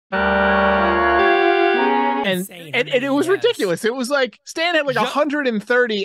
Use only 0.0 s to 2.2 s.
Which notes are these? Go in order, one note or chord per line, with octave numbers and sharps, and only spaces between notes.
D2 G3 A#4 F#6
C#5
F4 F5
G4 F#5 G#6
B3 C#4 G#4 A#5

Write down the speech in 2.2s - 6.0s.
and, insane. and, and it was has. ridiculous. It was like Stan had like Ju- 130